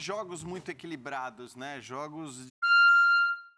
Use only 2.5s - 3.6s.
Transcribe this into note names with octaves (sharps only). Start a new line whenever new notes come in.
F6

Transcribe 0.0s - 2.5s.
jogos muito equilibrados, né? Jogos